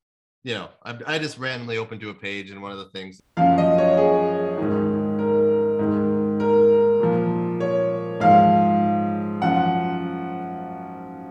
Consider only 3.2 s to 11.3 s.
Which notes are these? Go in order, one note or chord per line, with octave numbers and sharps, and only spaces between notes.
F#2 F3 F5
D#5
C#5
G#4
G#2 D#3
A#4
G#2 D#3
A#4
A#2 F3
C#5
G#2 F3 F5
F#2 F3 F#5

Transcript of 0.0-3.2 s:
you know, I, I just randomly opened to a page, and one of the things